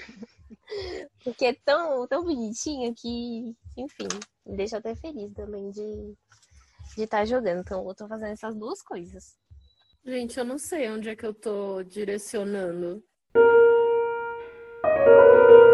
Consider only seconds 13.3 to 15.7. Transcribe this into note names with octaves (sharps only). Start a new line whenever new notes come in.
A#4
D#5
C#5
A#4
B4
A#4
A#4